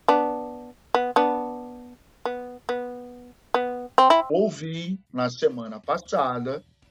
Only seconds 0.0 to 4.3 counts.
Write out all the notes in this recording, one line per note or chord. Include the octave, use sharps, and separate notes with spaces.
B3 D4
B3
B3 D4
B3
B3
B3
C4
E4